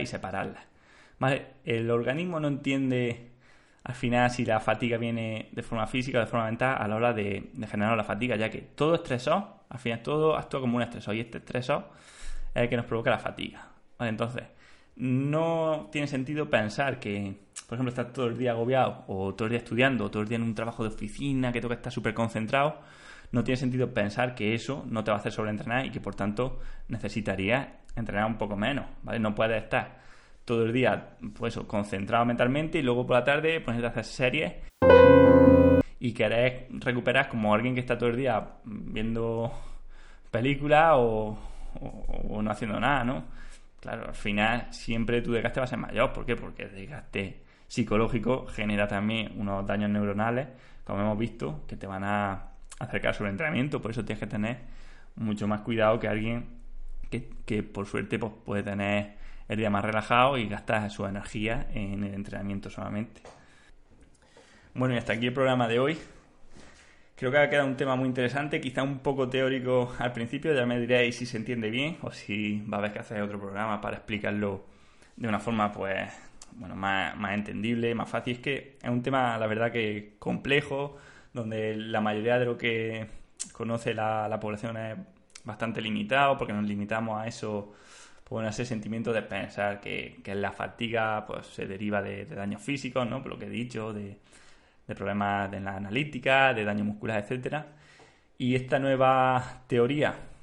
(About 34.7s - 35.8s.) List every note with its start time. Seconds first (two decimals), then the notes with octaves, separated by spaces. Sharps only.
34.82 F2 C5
34.90 B4
34.97 C5
35.04 C#3
35.25 F2
35.47 F2